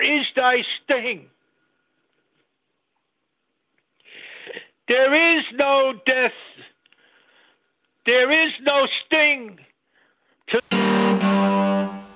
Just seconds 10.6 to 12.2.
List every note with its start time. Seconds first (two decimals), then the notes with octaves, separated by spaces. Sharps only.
10.72 G3 A#3
11.22 G2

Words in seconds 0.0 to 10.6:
is thy sting? There is no death. There is no sting to